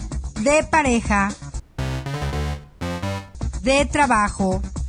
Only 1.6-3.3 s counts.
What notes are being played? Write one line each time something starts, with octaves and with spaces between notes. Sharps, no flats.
C2 C3
C#3
D3
C#2 C#3
D2 D3
F2 F3
G2 G3